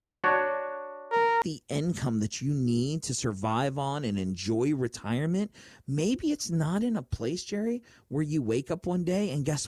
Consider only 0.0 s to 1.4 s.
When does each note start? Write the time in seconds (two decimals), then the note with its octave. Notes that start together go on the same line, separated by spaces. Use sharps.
0.24 D4 F#4 C#5
1.11 A#4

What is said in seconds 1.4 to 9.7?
the income that you need to survive on and enjoy retirement, maybe it's not in a place, Jerry, where you wake up one day and guess